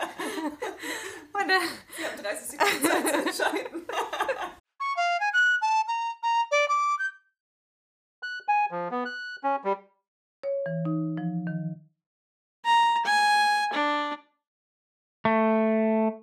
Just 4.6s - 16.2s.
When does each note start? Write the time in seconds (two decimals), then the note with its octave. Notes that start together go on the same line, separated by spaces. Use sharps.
4.80 C#6
4.97 F5
5.20 G#5
5.33 F#6
5.62 A5
5.88 A#5
6.23 A#5
6.51 D5
6.68 D6
6.99 G6
8.23 F#6
8.48 G#5
8.71 F3
8.91 B3
9.05 F#6
9.44 C#4
9.64 G3
10.43 C#5
10.66 E3
10.85 D#4
11.17 F3
11.47 D#3
12.65 A#5
13.05 G#5
13.73 D4
15.25 A3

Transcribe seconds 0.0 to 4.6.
und, äh, Wir haben 30 Sekunden Zeit zu entscheiden.